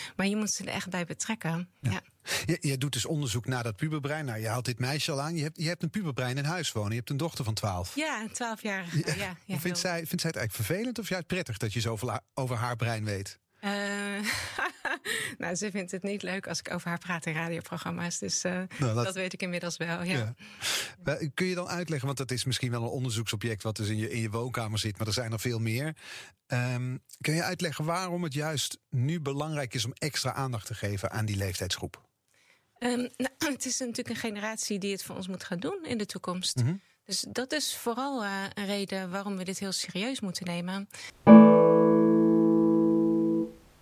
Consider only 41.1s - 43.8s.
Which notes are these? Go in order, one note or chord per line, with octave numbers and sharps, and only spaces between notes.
E3 A3 D5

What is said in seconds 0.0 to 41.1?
Maar je moet ze er echt bij betrekken. ja. ja. Je, je, doet dus onderzoek naar dat puberbrein. Nou, je haalt dit meisje al aan. Je hebt, je hebt een puberbrein in huis wonen. Je hebt een dochter van 12. Ja, een 12 jaar. Ja, ja, ja, vindt, zij, vindt zij het eigenlijk vervelend of juist prettig dat je zoveel over haar brein weet? Uh, nou, ze vindt het niet leuk als ik over haar praat in radioprogramma's. Dus uh, nou, dat... dat... weet ik inmiddels wel. Ja. ja. Kun je dan uitleggen, want dat is misschien wel een onderzoeksobject wat dus in je, in je woonkamer zit, maar er zijn er veel meer. Um, kun je uitleggen waarom het juist nu belangrijk is om extra aandacht te geven aan die leeftijdsgroep? Um, nou, het is natuurlijk een generatie die het voor ons moet gaan doen in de toekomst. Mm -hmm. Dus dat is vooral uh, een reden waarom we dit heel serieus moeten nemen.